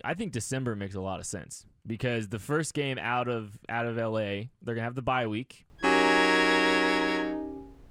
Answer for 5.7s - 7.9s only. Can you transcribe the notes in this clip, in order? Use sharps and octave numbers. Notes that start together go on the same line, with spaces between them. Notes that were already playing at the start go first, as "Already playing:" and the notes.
F#3 C#4 D#4 G4 A#4 G#5 G#6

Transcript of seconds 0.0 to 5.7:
I think December makes a lot of sense because the first game out of out of LA, they're gonna have the bye week.